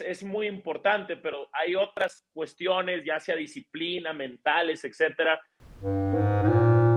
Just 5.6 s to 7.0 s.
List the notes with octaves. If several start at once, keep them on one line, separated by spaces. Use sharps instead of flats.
G2
G#2
G#2
A#2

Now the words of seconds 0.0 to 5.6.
es muy importante, pero hay otras cuestiones, ya sea disciplina, mentales, etcétera,